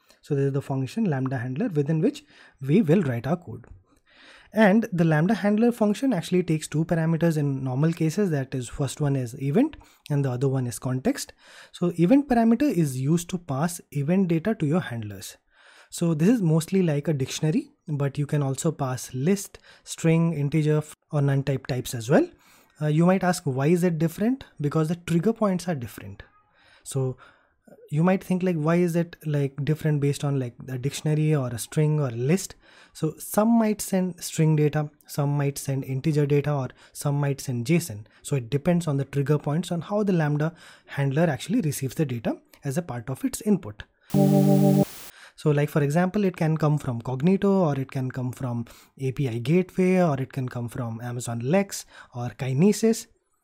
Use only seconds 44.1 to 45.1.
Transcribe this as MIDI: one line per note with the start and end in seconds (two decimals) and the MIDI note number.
44.14 44.83 50
44.14 44.83 55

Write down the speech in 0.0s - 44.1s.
So this is the function Lambda handler within which we will write our code. And the Lambda handler function actually takes two parameters in normal cases. That is first one is event and the other one is context. So event parameter is used to pass event data to your handlers. So this is mostly like a dictionary, but you can also pass list, string, integer or none type types as well. Uh, you might ask why is it different? Because the trigger points are different. So you might think like why is it like different based on like a dictionary or a string or a list? So some might send string data some might send integer data or some might send json. So it depends on the trigger points on how the lambda handler actually receives the data as a part of its input.